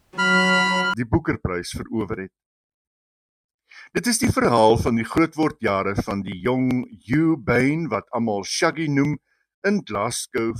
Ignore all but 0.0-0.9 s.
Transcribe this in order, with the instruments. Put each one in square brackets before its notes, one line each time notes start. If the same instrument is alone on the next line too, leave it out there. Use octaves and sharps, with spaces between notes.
[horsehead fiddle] F#3 [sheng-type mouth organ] B5 F6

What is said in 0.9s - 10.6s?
die Boekerprys verower het. Dit is die verhaal van die grootwordjare van die jong Hugh Bain wat almal Shaggy noem in Glasgow